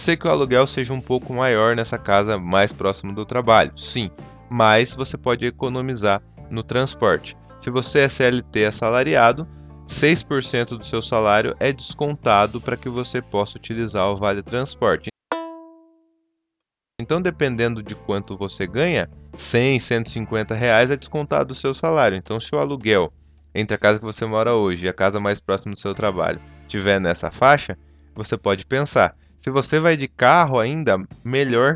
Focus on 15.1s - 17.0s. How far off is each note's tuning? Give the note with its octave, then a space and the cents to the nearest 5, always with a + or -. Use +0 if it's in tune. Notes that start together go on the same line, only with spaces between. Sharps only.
E4 -10